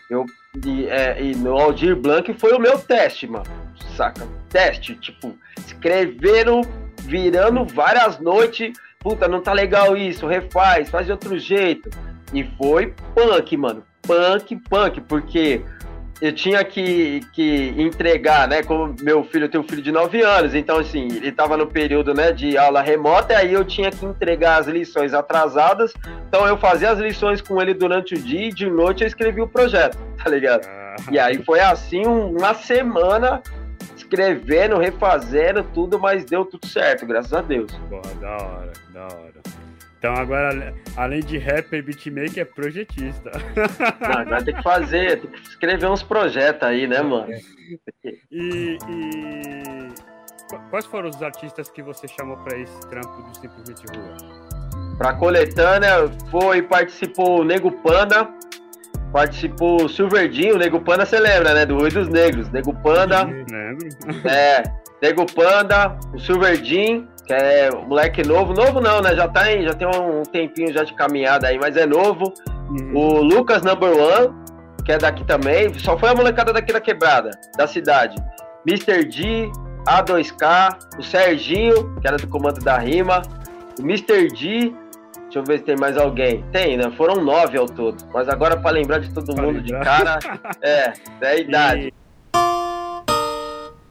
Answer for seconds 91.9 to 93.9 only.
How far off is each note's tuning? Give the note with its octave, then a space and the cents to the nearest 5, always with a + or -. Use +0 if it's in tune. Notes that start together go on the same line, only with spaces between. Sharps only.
F4 +0 D6 -15
D4 +20 A#4 -15 D#6 +0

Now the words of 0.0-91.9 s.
Eu e, é, e no Aldir Blanc foi o meu teste, mano, saca? Teste, tipo, escrevendo, virando várias noites, puta, não tá legal isso, refaz, faz de outro jeito. E foi punk, mano, punk, punk, porque eu tinha que, que entregar, né? Como meu filho, eu tenho um filho de 9 anos, então assim, ele estava no período né, de aula remota, e aí eu tinha que entregar as lições atrasadas. Então eu fazia as lições com ele durante o dia e de noite eu escrevi o projeto, tá ligado? Ah, E aí foi assim um- uma semana escrevendo, refazendo tudo, mas deu tudo certo, graças a Deus. porra, da hora, da hora. Então agora, além de rapper, beatmaker, é projetista. Não, agora tem que fazer, tem que escrever uns projetos aí, né, mano? E, e qu- quais foram os artistas que você chamou pra esse trampo do Simplesmente Rua? Pra coletânea foi, participou o Nego Panda, participou o Silverdinho, o Nego Panda você lembra, né? Do Rui dos Negros. Nego Panda, Lembro. é, Nego Panda, o Silverdinho, que é moleque novo, novo não, né? Já tá em, já tem um tempinho já de caminhada aí, mas é novo. Uhum. O Lucas Number One, que é daqui também, só foi a molecada daqui da quebrada, da cidade. Mr. D, A2K, o Serginho, que era do comando da rima, o Mr. D, deixa eu ver se tem mais alguém. Tem, né? Foram nove ao todo. Mas agora, pra lembrar de todo Pra mundo de lembrar. cara, é, da idade.